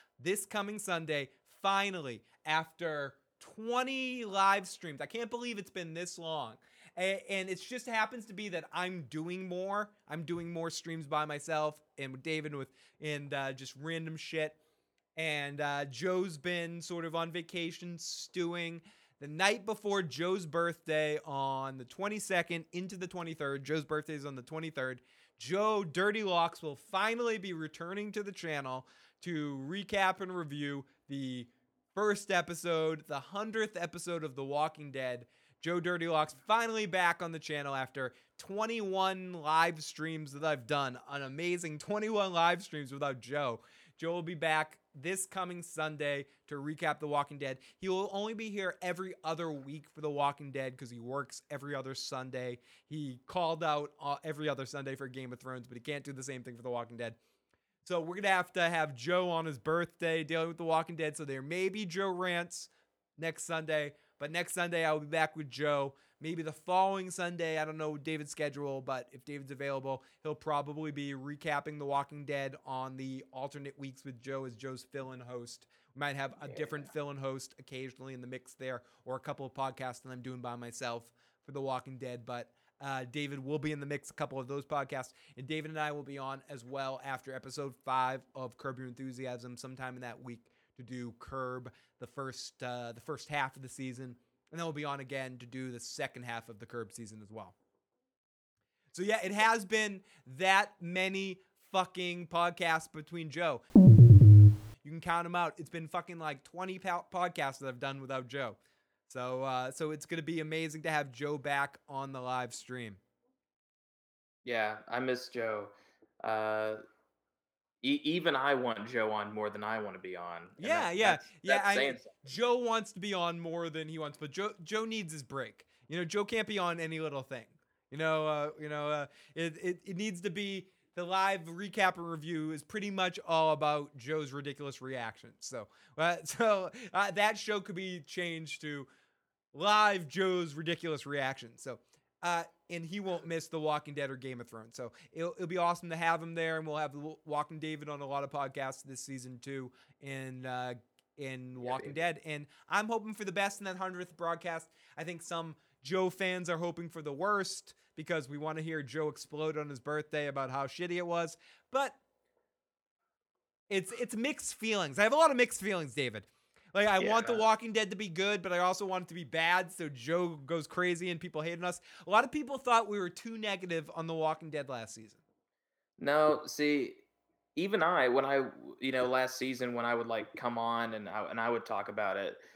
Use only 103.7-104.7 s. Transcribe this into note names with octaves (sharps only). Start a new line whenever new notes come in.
F#3
A2
A#2
G2
G#2